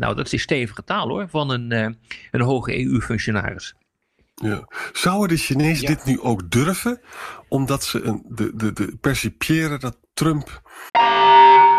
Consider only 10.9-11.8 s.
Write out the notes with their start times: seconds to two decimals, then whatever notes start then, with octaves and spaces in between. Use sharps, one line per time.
10.96 G4 A#5